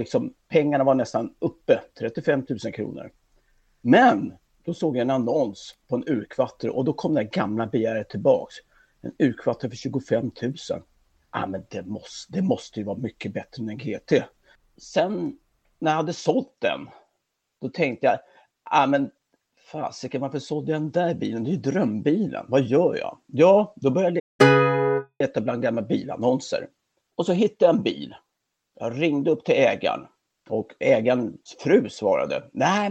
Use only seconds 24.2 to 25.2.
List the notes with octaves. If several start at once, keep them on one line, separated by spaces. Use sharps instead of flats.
C#3 G#4 B4 G#5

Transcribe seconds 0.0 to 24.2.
liksom, pengarna var nästan uppe, 35 000 kronor. Men då såg jag en annons på en urkvatter och då kom det gamla begäret tillbaks. En urkvatter för 25 000. Ja, men det måste, det måste ju vara mycket bättre än en GT. Sen när jag hade sålt den, då tänkte jag, ah, men fasiken varför sålde jag den där bilen? Det är ju drömbilen. Vad gör jag? Ja, då började